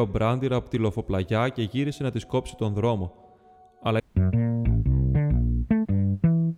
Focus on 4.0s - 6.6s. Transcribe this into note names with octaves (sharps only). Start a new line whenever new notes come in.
F#2
A#2
A1
C2
D3
A#1
A3
G2
E3